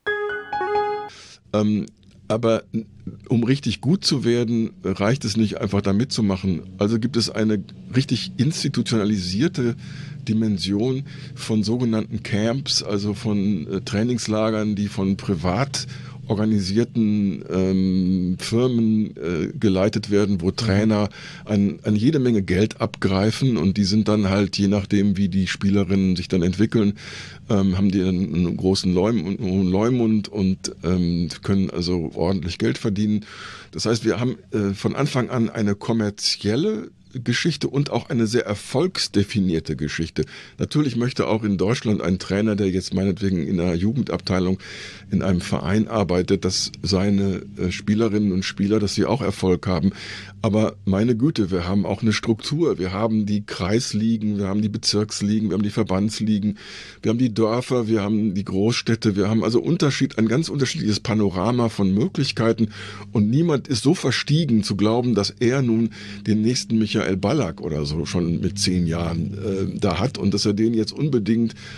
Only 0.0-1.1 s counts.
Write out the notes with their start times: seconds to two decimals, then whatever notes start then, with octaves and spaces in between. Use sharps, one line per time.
0.07 G#4 G#6
0.29 F#6
0.53 G#5
0.61 F#4
0.67 G#4
0.75 G#5